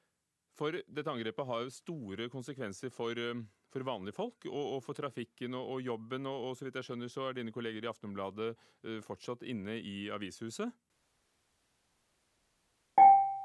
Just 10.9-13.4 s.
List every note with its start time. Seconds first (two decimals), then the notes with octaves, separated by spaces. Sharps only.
12.98 G5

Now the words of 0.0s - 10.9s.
For dette angrepet har jo store konsekvenser for, eh, for vanlige folk og, og, for trafikken og, og jobben. Og, og, så vidt jeg skjønner så er dine kolleger i Aftenbladet uh, fortsatt inne i avishuset.